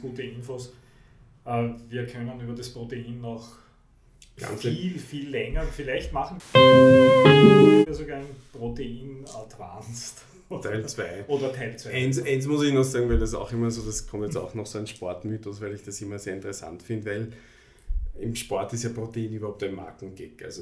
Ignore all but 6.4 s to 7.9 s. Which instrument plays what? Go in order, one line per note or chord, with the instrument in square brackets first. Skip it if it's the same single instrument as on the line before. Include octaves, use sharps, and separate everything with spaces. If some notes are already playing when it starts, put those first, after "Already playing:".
[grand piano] C3 [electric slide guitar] C5
[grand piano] C3
C3
C3
[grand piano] D3 [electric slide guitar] G#4
[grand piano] G3
D#4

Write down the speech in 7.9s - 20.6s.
wir sogar ein Protein Advanced. Teil 2. Oder Teil 2. Eins, eins muss ich noch sagen, weil das auch immer so, das kommt jetzt auch noch so ein Sportmythos, weil ich das immer sehr interessant finde, weil im Sport ist ja Protein überhaupt ein Markengag. Also